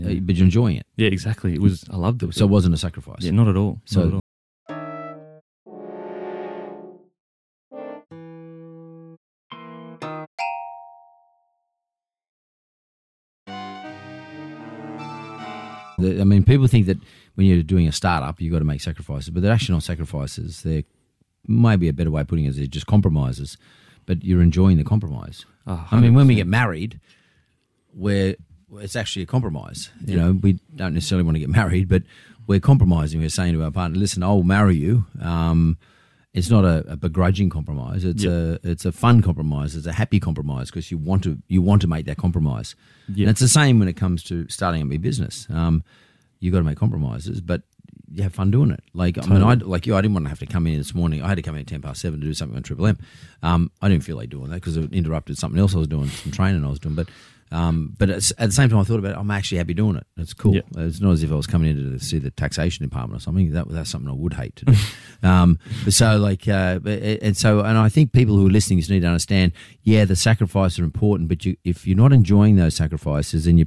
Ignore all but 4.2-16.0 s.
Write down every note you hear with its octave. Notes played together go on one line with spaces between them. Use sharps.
D#3 D4 D#4 C#5 E5
D3 F3 F#3 G#3 F#4
D#3 A3 C4 D4
E3
E3 A#3 C6
D#3 F4 D#6 E6
F5 G5 A#5 D#7 E7
G2 F4 F#5
G2 C3 D#4 G4
D3 A#3
A2
A5 D6 E6
D#2 A2 G#3 F#5